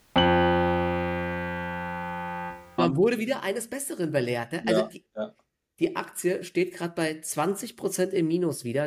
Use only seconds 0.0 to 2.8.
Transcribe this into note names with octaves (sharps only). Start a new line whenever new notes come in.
F2 F#7